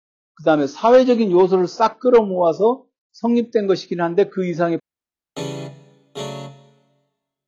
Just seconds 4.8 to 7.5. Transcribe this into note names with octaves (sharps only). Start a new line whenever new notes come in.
C#3 E3 G3 B3 D4
C#3 F#3 A3 D4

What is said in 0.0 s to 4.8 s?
그 다음에 사회적인 요소를 싹 끌어 모아서 성립된 것이긴 한데 그 이상의